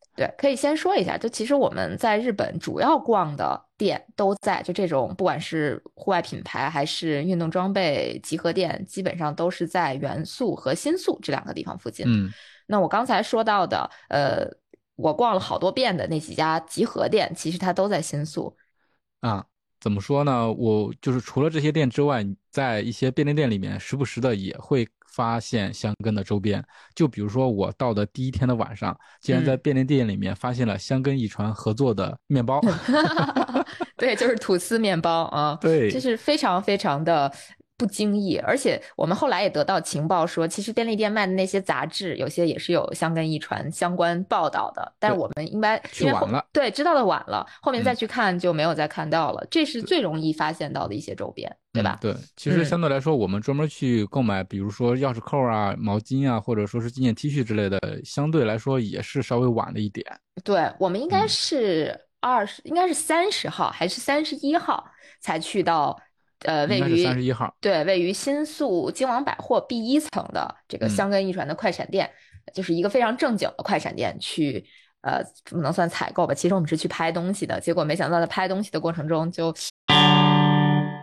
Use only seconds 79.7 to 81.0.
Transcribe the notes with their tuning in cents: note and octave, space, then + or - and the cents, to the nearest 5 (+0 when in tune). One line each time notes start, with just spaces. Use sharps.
D3 +0 F#3 +20 G4 +35